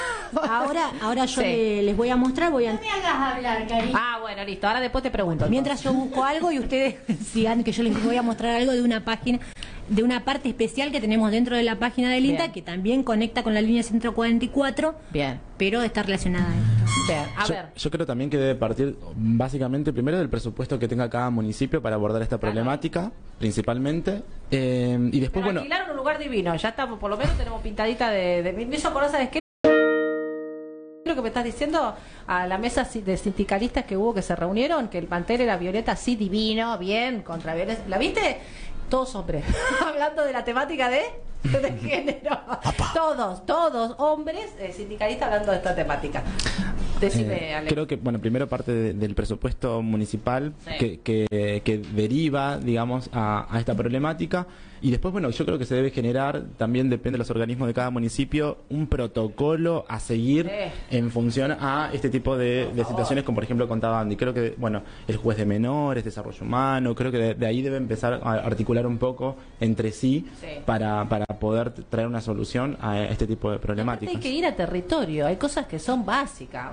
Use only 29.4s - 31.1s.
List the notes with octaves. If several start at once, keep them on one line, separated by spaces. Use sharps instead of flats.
D#4 A#4 D#5